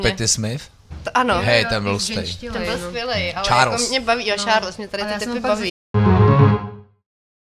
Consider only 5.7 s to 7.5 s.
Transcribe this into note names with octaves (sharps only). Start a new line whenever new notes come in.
G#2
F#2
G#2
C#3
G#2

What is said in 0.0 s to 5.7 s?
Petty Smith. To- Ano, Hej, ten byl ženštilej, ten byl no. skvělý, ale Charles. jako mě baví, jo, Charles, mě tady já ty jsem typy baví.